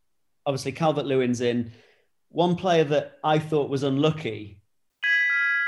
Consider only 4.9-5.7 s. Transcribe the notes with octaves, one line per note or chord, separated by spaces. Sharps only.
G#6 B6 D#7 F#7
F6